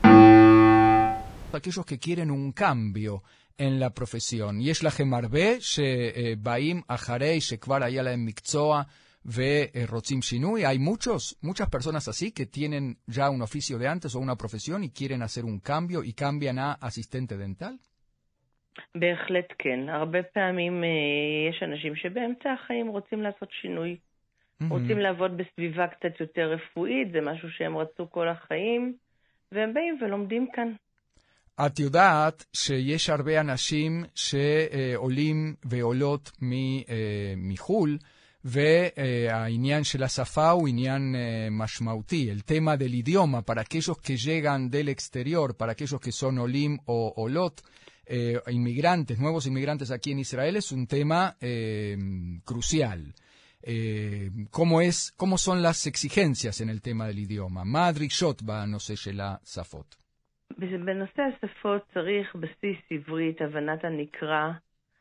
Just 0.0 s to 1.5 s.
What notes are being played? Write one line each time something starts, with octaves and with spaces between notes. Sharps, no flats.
A2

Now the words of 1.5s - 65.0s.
aquellos que quieren un cambio en la profesión. Y es la gemarbe, baim ajarei, shekvar ayala en mikzoa, ve rotzim shinui. Hay muchos, muchas personas así que tienen ya un oficio de antes o una profesión y quieren hacer un cambio y cambian a asistente dental. בהחלט כן. הרבה פעמים יש אנשים שבאמצע החיים רוצים לעשות שינוי. Mm-hmm. רוצים לעבוד בסביבה קצת יותר רפואית, זה משהו שהם רצו כל החיים, והם באים ולומדים כאן. את יודעת שיש הרבה אנשים שעולים ועולות מ- אה, מחו"ל, והעניין של השפה הוא עניין אה, משמעותי. אל תמה דל אידיומה, פרקשוס כז'גן דל אקסטריור, פרקשוס כסון עולים או עולות. אה, אינמיגרנטס, נוויבוס אינמיגרנטס אקי אין ישראל, סונטמה קרוסיאל. Eh, cómo, es, cómo son las exigencias en el tema del idioma. Shotba no sé la Safot. בנושא השפות צריך בסיס עברית, הבנת הנקרא,